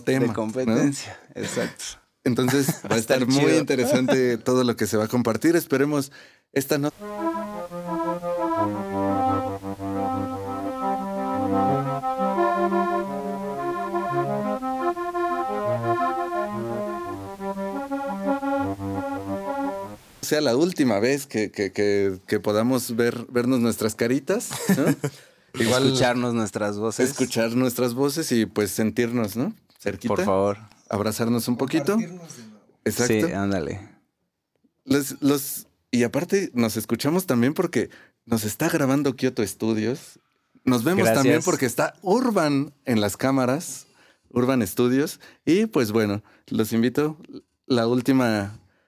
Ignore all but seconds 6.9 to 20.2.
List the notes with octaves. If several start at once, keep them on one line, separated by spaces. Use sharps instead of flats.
G#3
E4
G#3
F3
F3
E4
F3
F3
E4
G#2
G3
G2
C4
G2
G2
G2
G2
C4
G2
G2
C4
C4
G3
G3
C4
G2
C4
C#3
C4
C4
G3
F4
G3
F4
G3
C#3
G3
C#3
F4
G3
F4
C#3
G#3
C4
C4
F4
F4
F4
C4
G#3
A#2
F4
C4
F4
G#3
A#2
G#3
F4
G2
G3
G3
G3
C#4
C#4
G3
C#4
C#4
G2
G2
C#4
G2
G3
C#4
G3
G#2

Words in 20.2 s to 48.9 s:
sea la última vez que, que- que- que podamos ver, vernos nuestras caritas, ¿no? Escucharnos nuestras voces. escuchar nuestras voces y pues sentirnos, ¿no? Cerquita. Por favor. Abrazarnos un poquito. Exacto. Sí, ándale. Los, los, y aparte nos escuchamos también porque nos está grabando Kyoto Studios. Nos vemos Gracias. también porque está Urban en las cámaras, Urban Studios. Y pues bueno, los invito. La última,